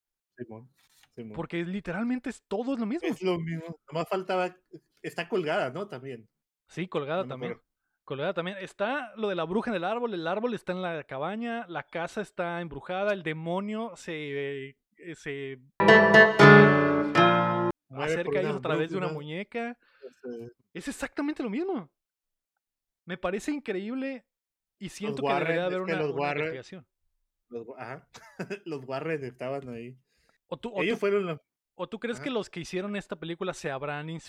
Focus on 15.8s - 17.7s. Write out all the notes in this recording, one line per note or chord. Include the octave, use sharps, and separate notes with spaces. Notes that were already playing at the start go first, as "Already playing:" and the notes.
Already playing: G#2 E3 G3
A3
A3
F#2 D3 F#3 G#3
A#2 F3